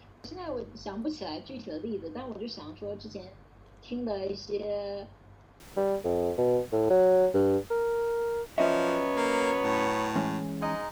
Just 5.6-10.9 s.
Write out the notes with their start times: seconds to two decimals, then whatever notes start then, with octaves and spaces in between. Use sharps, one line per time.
5.77 G3
6.04 F2
6.38 B2
6.72 A2
6.90 F#3
7.34 G2
7.70 A#4
8.58 F3 F#3 B3 C#4 C#5 D#5 E5
9.16 A#3
9.62 A2
10.16 E3 G#3 C#4
10.61 G#2 D#4 D#5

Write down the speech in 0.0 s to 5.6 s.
现在我想不起来具体的例子，但我就想说之前听的一些